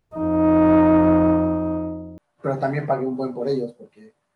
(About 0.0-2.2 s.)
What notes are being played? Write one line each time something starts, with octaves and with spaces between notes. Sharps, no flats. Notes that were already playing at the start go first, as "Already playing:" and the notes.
F2 D#4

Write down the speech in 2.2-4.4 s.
pero también pagué un buen por ellos, porque